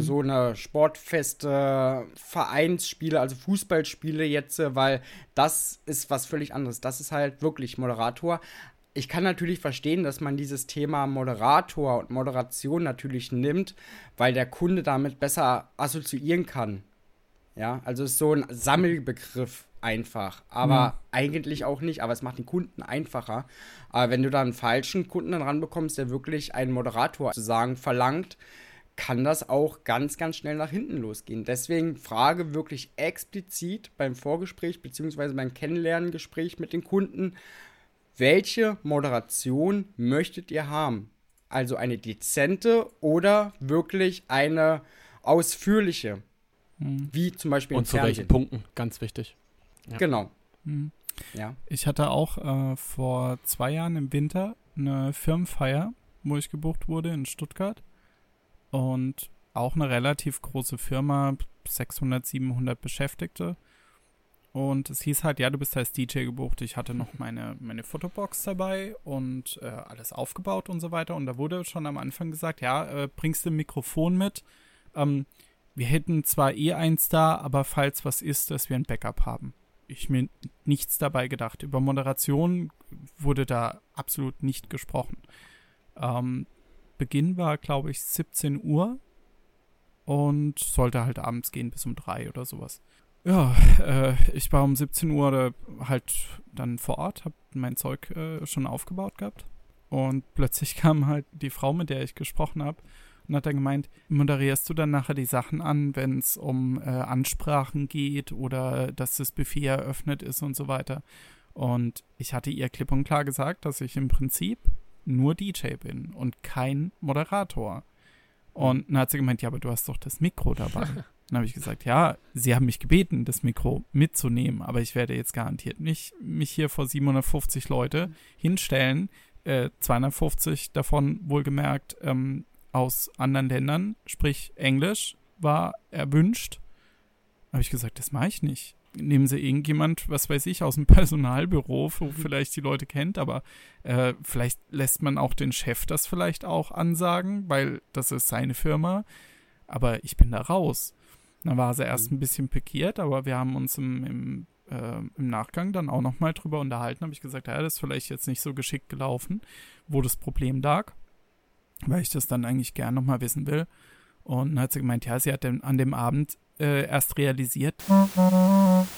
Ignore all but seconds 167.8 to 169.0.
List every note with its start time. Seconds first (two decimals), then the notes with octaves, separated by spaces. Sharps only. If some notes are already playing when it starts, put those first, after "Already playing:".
167.90 G3
168.17 F#3
168.30 F#3
168.48 G3
168.66 F#3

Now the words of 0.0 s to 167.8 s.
so eine sportfeste Vereinsspiele, also Fußballspiele jetzt, weil das ist was völlig anderes. Das ist halt wirklich Moderator. Ich kann natürlich verstehen, dass man dieses Thema Moderator und Moderation natürlich nimmt, weil der Kunde damit besser assoziieren kann. Ja, also ist so ein Sammelbegriff einfach, aber mhm. eigentlich auch nicht, aber es macht den Kunden einfacher. Aber wenn du da einen falschen Kunden dann ranbekommst, der wirklich einen Moderator sozusagen verlangt, kann das auch ganz, ganz schnell nach hinten losgehen. Deswegen frage wirklich explizit beim Vorgespräch bzw. beim Kennenlerngespräch mit den Kunden, welche Moderation möchtet ihr haben? Also eine dezente oder wirklich eine ausführliche? Mhm. Wie zum Beispiel Und zu Fernsehen. welchen Punkten, ganz wichtig. Ja. Genau. Mhm. Ja. Ich hatte auch äh, vor zwei Jahren im Winter eine Firmenfeier, wo ich gebucht wurde in Stuttgart. Und auch eine relativ große Firma, 600, 700 Beschäftigte. Und es hieß halt, ja, du bist als DJ gebucht. Ich hatte noch meine, meine Fotobox dabei und äh, alles aufgebaut und so weiter. Und da wurde schon am Anfang gesagt, ja, äh, bringst du ein Mikrofon mit? Ähm, wir hätten zwar eh eins da, aber falls was ist, dass wir ein Backup haben. Ich mir nichts dabei gedacht. Über Moderation wurde da absolut nicht gesprochen. Ähm, Beginn war, glaube ich, 17 Uhr und sollte halt abends gehen bis um drei oder sowas. Ja, äh, ich war um 17 Uhr halt dann vor Ort, habe mein Zeug äh, schon aufgebaut gehabt und plötzlich kam halt die Frau, mit der ich gesprochen habe, und hat dann gemeint, moderierst du dann nachher die Sachen an, wenn es um äh, Ansprachen geht oder dass das Buffet eröffnet ist und so weiter. Und ich hatte ihr klipp und klar gesagt, dass ich im Prinzip nur DJ bin und kein Moderator. Und dann hat sie gemeint, ja, aber du hast doch das Mikro dabei. Dann habe ich gesagt, ja, sie haben mich gebeten, das Mikro mitzunehmen, aber ich werde jetzt garantiert nicht mich hier vor 750 Leute hinstellen, äh, 250 davon wohlgemerkt ähm, aus anderen Ländern, sprich Englisch, war erwünscht. Habe ich gesagt, das mache ich nicht. Nehmen Sie irgendjemand, was weiß ich, aus dem Personalbüro, wo mhm. vielleicht die Leute kennt, aber äh, vielleicht lässt man auch den Chef das vielleicht auch ansagen, weil das ist seine Firma. Aber ich bin da raus. Dann war sie erst mhm. ein bisschen pikiert, aber wir haben uns im, im, äh, im Nachgang dann auch nochmal drüber unterhalten. Habe ich gesagt, ja, das ist vielleicht jetzt nicht so geschickt gelaufen, wo das Problem lag weil ich das dann eigentlich gern nochmal wissen will. Und dann hat sie gemeint, ja, sie hat dann an dem Abend äh, erst realisiert,